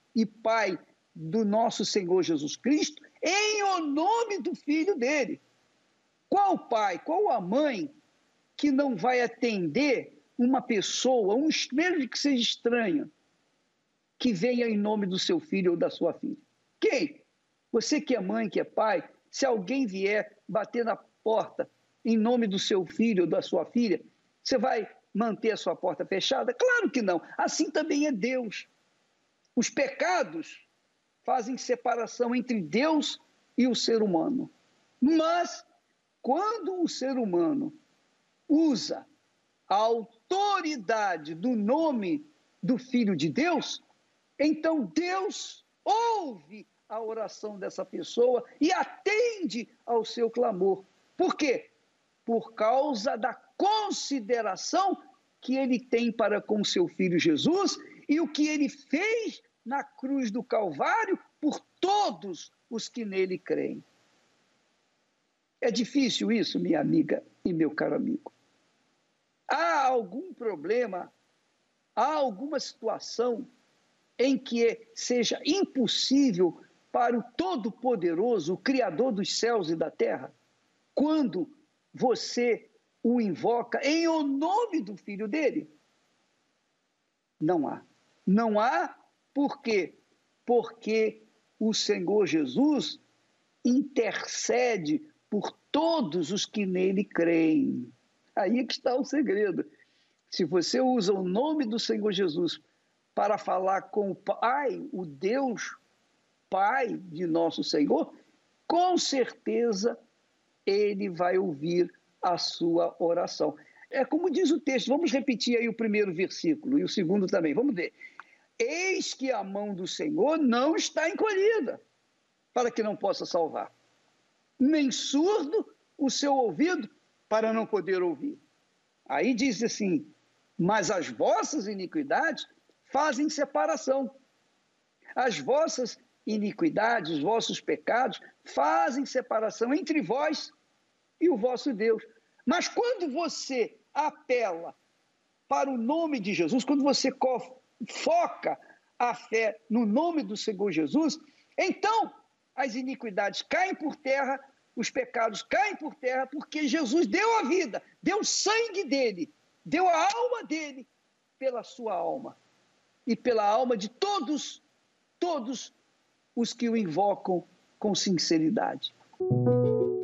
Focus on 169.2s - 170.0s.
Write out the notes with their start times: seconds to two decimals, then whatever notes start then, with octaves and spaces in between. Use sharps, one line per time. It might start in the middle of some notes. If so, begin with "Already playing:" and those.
Already playing: F#4
169.30 B2
169.46 B3
169.64 A4
169.80 F#4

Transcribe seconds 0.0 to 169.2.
e Pai do nosso Senhor Jesus Cristo em o nome do Filho dele. Qual pai, qual a mãe que não vai atender uma pessoa, um mesmo que seja estranho, que venha em nome do seu filho ou da sua filha? Quem? Você que é mãe, que é pai, se alguém vier bater na porta em nome do seu filho ou da sua filha, você vai manter a sua porta fechada? Claro que não. Assim também é Deus. Os pecados fazem separação entre Deus e o ser humano. Mas, quando o ser humano usa a autoridade do nome do Filho de Deus, então Deus ouve a oração dessa pessoa e atende ao seu clamor. Por quê? Por causa da consideração que ele tem para com seu filho Jesus e o que ele fez na cruz do Calvário por todos os que nele creem. É difícil isso, minha amiga e meu caro amigo. Há algum problema, há alguma situação em que seja impossível para o Todo-Poderoso, o Criador dos céus e da terra, quando você o invoca em o nome do filho dele? Não há. Não há por quê? Porque o Senhor Jesus intercede por todos os que nele creem. Aí é que está o segredo. Se você usa o nome do Senhor Jesus para falar com o Pai, o Deus Pai de nosso Senhor, com certeza ele vai ouvir a sua oração. É como diz o texto, vamos repetir aí o primeiro versículo e o segundo também, vamos ver. Eis que a mão do Senhor não está encolhida, para que não possa salvar, nem surdo o seu ouvido, para não poder ouvir. Aí diz assim: Mas as vossas iniquidades fazem separação. As vossas iniquidades, os vossos pecados, fazem separação entre vós e o vosso Deus. Mas quando você apela para o nome de Jesus, quando você foca a fé no nome do Senhor Jesus, então as iniquidades caem por terra, os pecados caem por terra, porque Jesus deu a vida, deu o sangue dele, deu a alma dele pela sua alma e pela alma de todos, todos os que o invocam com sinceridade.